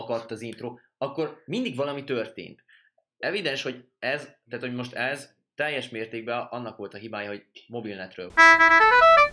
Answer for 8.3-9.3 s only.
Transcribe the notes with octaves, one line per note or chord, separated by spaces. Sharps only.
E4
E4
E4
A4
B4
E5
D5